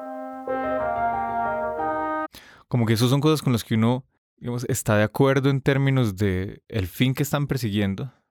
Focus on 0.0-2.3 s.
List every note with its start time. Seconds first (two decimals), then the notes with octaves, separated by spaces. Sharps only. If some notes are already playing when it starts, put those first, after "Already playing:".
Already playing: C4 D#5
0.47 C4 C5
0.63 D#5
0.80 A#3 F5
0.96 F5
1.13 G5
1.29 F5
1.45 D#5
1.62 A#4
1.78 D#4 G5
1.88 A#5
1.98 G5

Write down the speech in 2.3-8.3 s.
como que eso son cosas con las que uno digamos, está de acuerdo en términos de el fin que están persiguiendo